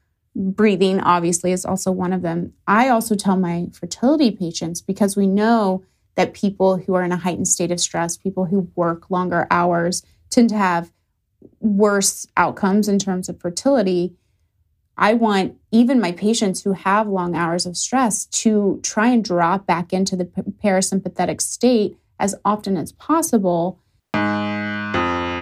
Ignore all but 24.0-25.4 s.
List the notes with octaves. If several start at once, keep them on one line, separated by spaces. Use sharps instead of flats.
G#2
F2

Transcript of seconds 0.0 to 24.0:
Breathing, obviously, is also one of them. I also tell my fertility patients because we know that people who are in a heightened state of stress, people who work longer hours, tend to have worse outcomes in terms of fertility. I want even my patients who have long hours of stress to try and drop back into the parasympathetic state as often as possible